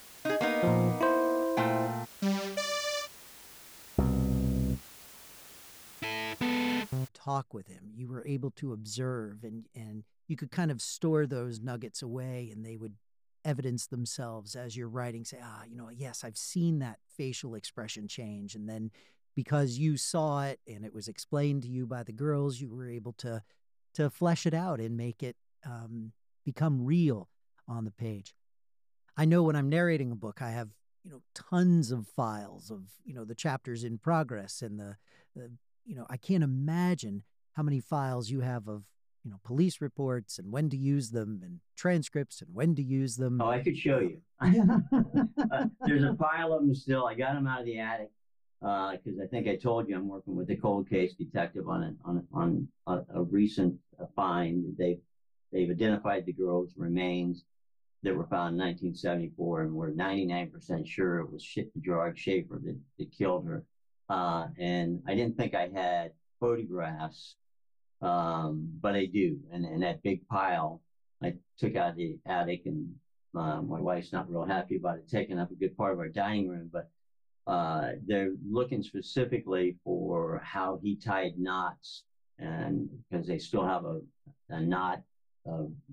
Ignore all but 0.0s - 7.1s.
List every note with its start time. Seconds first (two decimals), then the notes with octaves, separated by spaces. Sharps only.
0.25 D#4 G#4
0.41 A#3 B3 D#4
0.63 A#2 F3
1.01 E4 C5
1.57 A#2 A3 G5
2.22 G3
2.57 D5
3.98 C2 B2
6.03 E4 A4
6.41 G#3 B3 A4
6.92 C3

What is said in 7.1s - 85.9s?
talk with him you were able to observe and and you could kind of store those nuggets away and they would evidence themselves as you're writing say ah you know yes i've seen that facial expression change. And then because you saw it and it was explained to you by the girls you were able to to flesh it out and make it um, become real on the page. I know when i'm narrating a book i have you know tons of files of you know the chapters in progress and the, the you know i can't imagine how many files you have of you know, police reports and when to use them and transcripts and when to use them. Oh, I could show you. uh, there's a pile of them still. I got them out of the attic. because uh, I think I told you I'm working with a cold case detective on a, on on a, a recent uh, find. They they've identified the girl's remains that were found in 1974, and we're 99% sure it was Gerard Schaefer that, that killed her. Uh, and I didn't think I had photographs, um, but I do. And, and that big pile, I took out the attic, and uh, my wife's not real happy about it taking up a good part of our dining room, but uh, they're looking specifically for how he tied knots, and because they still have a, a knot of